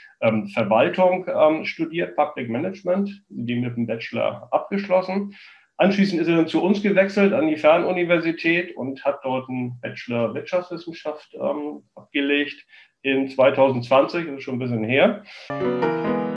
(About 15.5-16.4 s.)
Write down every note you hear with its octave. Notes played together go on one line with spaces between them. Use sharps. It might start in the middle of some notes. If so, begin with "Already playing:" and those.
Already playing: C#3 D5
F#3 B3
E3 A#4
G#3 B3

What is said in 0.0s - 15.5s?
ähm, Verwaltung ähm, studiert, Public Management, die mit dem Bachelor abgeschlossen. Anschließend ist er dann zu uns gewechselt an die Fernuniversität und hat dort einen Bachelor Wirtschaftswissenschaft ähm, abgelegt in 2020, das ist schon ein bisschen her.